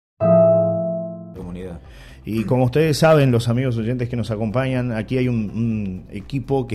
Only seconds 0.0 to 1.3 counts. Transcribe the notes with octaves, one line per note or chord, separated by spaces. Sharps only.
A2 F3 G#3 E5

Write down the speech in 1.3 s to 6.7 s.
comunidad. Y como ustedes saben, los amigos oyentes que nos acompañan, aquí hay un, equipo que